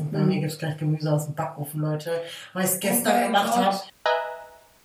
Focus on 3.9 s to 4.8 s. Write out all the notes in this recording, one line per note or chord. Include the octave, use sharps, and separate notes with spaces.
B4 D#5 E5 G#5 A#5 F#6